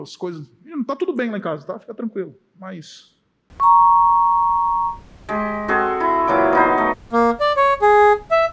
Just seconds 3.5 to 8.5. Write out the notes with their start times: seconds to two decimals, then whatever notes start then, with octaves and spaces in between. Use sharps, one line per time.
3.60 A#5 C#6
5.29 G#3 G4
5.68 C4 F#4 G#4 A4
6.00 E4
6.28 A#2 E3 F#3 D6
6.53 B3 D#4 C5
6.78 A3
7.13 A#3
7.40 D5
7.57 C#5
7.82 G#4
8.31 E5